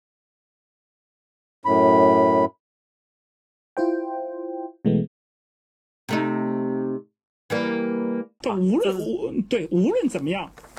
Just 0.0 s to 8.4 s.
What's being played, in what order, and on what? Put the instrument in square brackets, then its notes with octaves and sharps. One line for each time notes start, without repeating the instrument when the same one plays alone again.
[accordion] F#2 A2 B5
[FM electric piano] E4 F4 C5 G5
B2 E3 G#3 A3 B3
[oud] C3 A3 D#4
E3 G3 A#3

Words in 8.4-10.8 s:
对，无论无对无论怎么样，